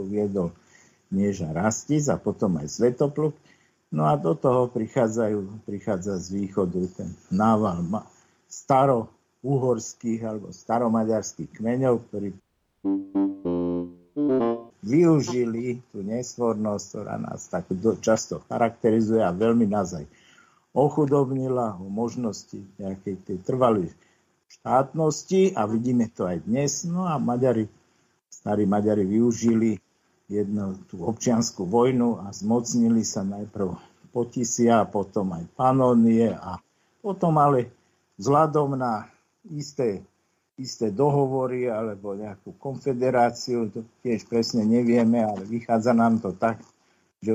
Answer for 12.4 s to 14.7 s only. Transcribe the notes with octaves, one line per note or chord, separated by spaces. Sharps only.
G2
G2
F2
D3
C3
A#2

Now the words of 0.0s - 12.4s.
viedol Knieža Rastic a potom aj Svetopluk. No a do toho prichádzajú, prichádza z východu ten nával staro uhorských alebo staromaďarských kmeňov, ktorí